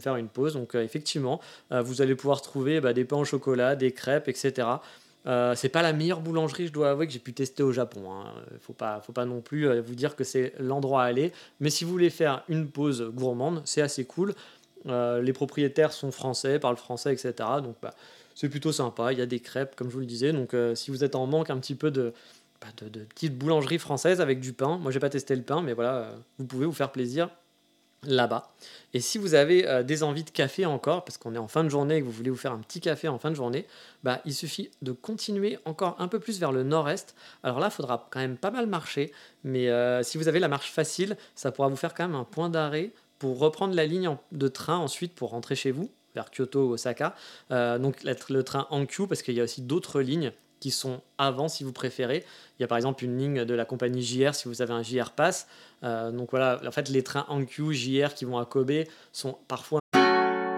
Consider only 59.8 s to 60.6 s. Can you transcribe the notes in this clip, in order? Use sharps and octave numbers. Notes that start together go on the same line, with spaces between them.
F#3 A3 C#4 F#4 A4